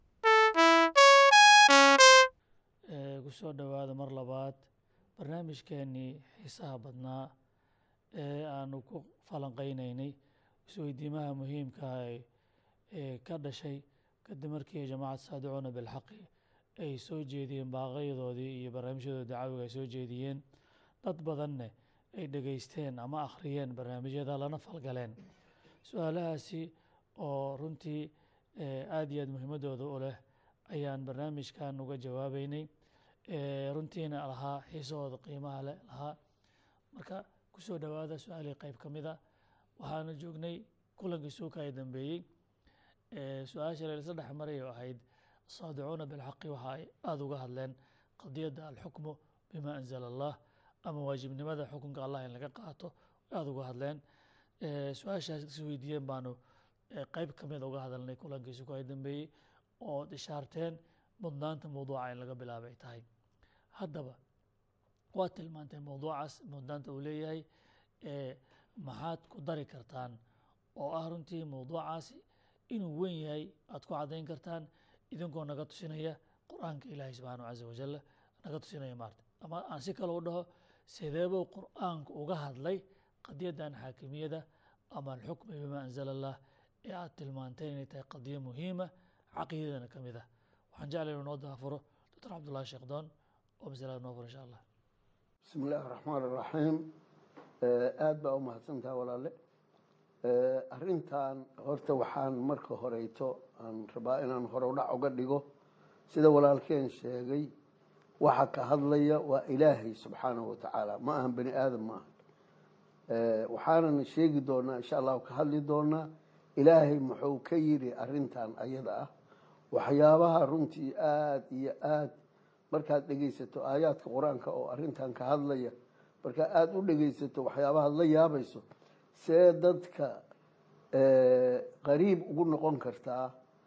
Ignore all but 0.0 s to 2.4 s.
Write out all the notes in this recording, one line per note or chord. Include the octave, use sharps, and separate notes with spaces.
A4
E4
C#5
G#5
C#4
C5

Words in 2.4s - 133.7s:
kusoo dhowaada mar labaad barnaamijkeenii xiisaha badnaa ee aanu ku falanqeyneynay isweydiimaha muhiimkaah ee ka dhashay kadib markii jamaacad saadicuuna bilxaqi ay soo jeediyeen baaqayadoodii iyo barnaamijyadooda dacawiga ay soo jeediyeen dad badanne ay dhegeysteen ama akhriyeen barnaamijyada lana falgaleen. Su'aalahaasi oo runtii aada iyo aad muhiimadooda u leh ayaan barnaamijkan uga jawaabeynay runtiina lahaa xiisahooda qiimaha le lahaa. Marka ku soo dhowaada su'aalihii qeyb ka mid a waxaana joognay kulankii suuka ay dambeeyey su'aasha leelisa dhex maray oo ahayd saadicuuna bilxaqi waxa ay aada uga hadleen qadiyadda alxukmu bima anzala allah ama waajibnimada xukunka allah in laga qaato aada uga hadleen. Su'aashaas is weydiiyeen baanu qeyb ka mid uga hadalnay kulankii suuka ay dambeeyey ood ishaarteen mudnaanta mawduuca in laga bilaabay tahay. Haddaba waad tilmaanteen mawduucaas mudnaanta uu leeyahay maxaad ku dari kartaan oo ah runtii mawduucaasi inuu weyn yahay aad ku caddayn kartaan idinkoo naga tusinaya qur'aanka ilaahay subxaanahu caza wajal naga tusinaya maarta. Ama aan si kale u dhaho sideebuu qur'aanku uga hadlay qadiyaddan xaakimiyada ama alxukmi bima anzala allah ee aad tilmaanteen inay tahay qadiyo muhiima caqiidadana ka mid ah. Waxaan jeclay inu noo daafuro doctor cabdullahi sheekh doon oo masalada noo furo insha allah. Bismi illaahi raxmaan iraxiim aada baa u mahadsantaha walaale arrintan horta waxaan marka horeyto aan rabaa inaan horowdhac uga dhigo sida walaalkeen sheegay waxa ka hadlaya waa ilaahay subxaanahu watacaala ma ahan bani aadam ma aha waxaanan sheegi doonaa insha allahu ka hadli doonaa ilaahay muxuu ka yiri arrintan ayada ah waxyaabaha runtii aada iyo aada markaad dhegeysato aayaadka qur'aanka oo arrintan ka hadlaya markaad aada u dhegeysato waxyaabahaad la yaabayso see dadka qariib ugu noqon kartaa